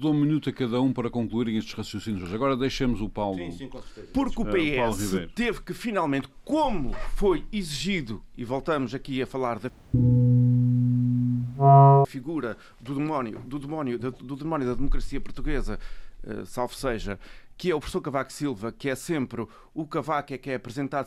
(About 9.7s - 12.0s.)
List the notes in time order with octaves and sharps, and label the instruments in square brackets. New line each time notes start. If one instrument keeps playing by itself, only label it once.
[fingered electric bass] B2
[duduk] C#3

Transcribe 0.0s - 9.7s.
dou um minuto a cada um para concluírem estes raciocínios. Agora deixemos o Paulo. Sim, sim, com certeza. Porque o PS teve que finalmente, como foi exigido, e voltamos aqui a falar da